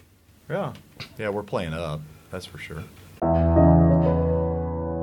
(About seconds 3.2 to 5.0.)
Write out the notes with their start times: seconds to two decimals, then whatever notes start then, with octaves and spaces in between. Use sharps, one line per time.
3.22 E2 E5
3.56 C#3 E3 D#5
3.89 E2 C#5
4.06 B4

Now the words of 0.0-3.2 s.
Yeah, yeah, we're playing up. That's for sure.